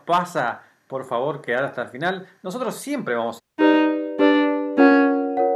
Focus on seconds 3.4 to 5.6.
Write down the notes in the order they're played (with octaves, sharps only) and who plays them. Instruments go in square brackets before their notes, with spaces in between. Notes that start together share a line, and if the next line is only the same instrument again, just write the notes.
[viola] D#4 [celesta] G4 B4 D5
[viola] D4 [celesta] G4 B4 D5
[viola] C#4 [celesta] F4 A#4 C#5 F#5
[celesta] F4 A#4 C#5 F#5